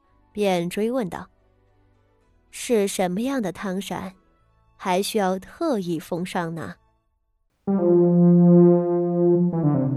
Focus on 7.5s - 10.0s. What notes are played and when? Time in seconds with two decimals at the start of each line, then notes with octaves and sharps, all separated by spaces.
7.67 G3
7.78 F3
9.53 E3
9.63 D3
9.74 C3